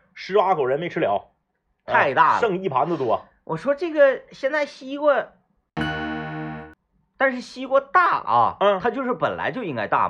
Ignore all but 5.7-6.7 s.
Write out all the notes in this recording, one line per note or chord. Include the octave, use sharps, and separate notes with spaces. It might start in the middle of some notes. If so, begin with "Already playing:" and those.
D#2 F#6